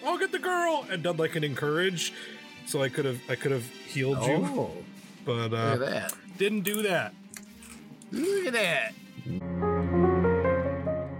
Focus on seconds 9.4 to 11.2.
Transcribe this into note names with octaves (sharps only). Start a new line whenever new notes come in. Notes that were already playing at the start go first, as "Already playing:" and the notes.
Already playing: F2 C#3 F3
G#4
F4
F#4
A#4
C5
C#5
D#5